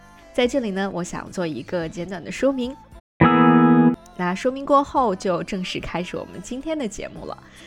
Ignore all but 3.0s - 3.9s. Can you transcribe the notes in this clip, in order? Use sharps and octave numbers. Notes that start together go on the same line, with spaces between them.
E3 A#3 B3 G#4 E6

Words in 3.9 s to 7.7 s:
那说明过后，就正式开始我们今天的节目了。